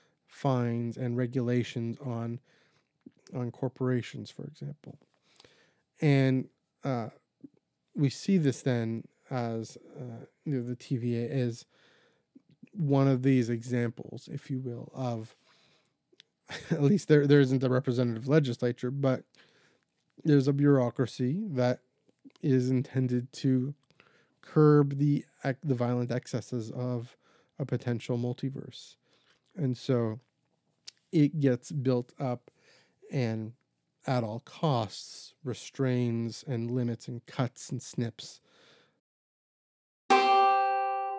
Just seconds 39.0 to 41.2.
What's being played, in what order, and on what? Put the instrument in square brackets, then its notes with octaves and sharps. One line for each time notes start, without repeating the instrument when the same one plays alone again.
[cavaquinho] G4 C5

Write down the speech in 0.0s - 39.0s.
fines and regulations on on corporations, for example. And uh, we see this then as uh, you know, the TVA is one of these examples, if you will, of at least there there isn't a representative legislature, but there's a bureaucracy that is intended to curb the the violent excesses of a potential multiverse. And so it gets built up and at all costs restrains and limits and cuts and snips